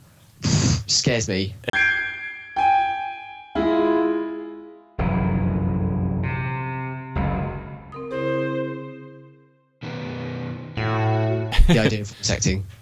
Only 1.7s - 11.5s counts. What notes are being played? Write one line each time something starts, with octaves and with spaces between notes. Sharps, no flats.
G6 G#6 C7 D7
G5 G#5
G#3 E4 F4
F1 A#1 F#2 E3
C3
F#1 C#2
C4 A#4 D#6
C#3 E4 G#4 C5
B2 D#3 B3
A2 F#4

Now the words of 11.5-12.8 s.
the idea of voice acting.